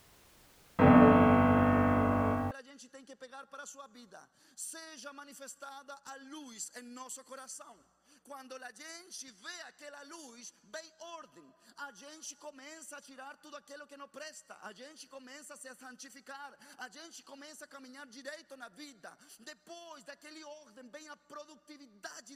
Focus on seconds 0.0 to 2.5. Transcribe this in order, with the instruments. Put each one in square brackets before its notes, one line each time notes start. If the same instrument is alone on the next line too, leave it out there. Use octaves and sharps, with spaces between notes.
[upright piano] G1 F2 D3